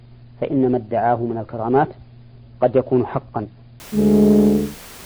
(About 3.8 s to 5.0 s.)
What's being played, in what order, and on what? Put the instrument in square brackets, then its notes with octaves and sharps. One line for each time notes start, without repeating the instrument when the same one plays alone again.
[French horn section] D2 D3 G#3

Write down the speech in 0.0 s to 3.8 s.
فإن ما ادعاه من الكرامات قد يكون حقا